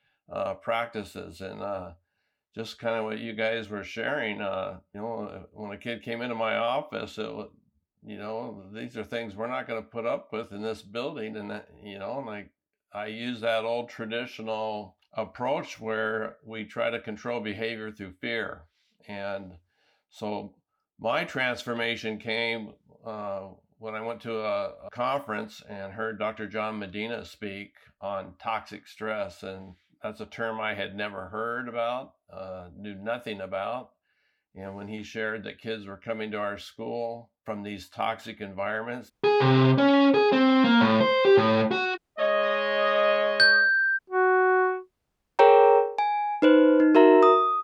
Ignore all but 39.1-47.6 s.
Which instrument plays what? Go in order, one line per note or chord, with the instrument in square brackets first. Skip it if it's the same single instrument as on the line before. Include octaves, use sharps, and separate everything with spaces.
[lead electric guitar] G#4
C3
C#4
G#4
C4
A#3
A2
C5
G4
A2
F#4
[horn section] G#3 C#5 D#5
[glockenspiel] G6
[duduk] F#4
[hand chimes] G#4 A#4 C#5 G5 A#5
G#5
D#4 B4 C5
D#4
F#4 A#4 E5 A#5
D#6